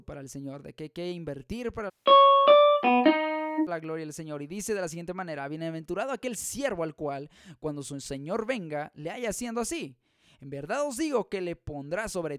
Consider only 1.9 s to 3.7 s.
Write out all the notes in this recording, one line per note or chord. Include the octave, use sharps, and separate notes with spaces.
C#5
D5
B3
D#4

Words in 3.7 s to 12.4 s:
la gloria del Señor. Y dice de la siguiente manera, bienaventurado aquel siervo al cual, cuando su Señor venga, le haya haciendo así. En verdad os digo que le pondrá sobre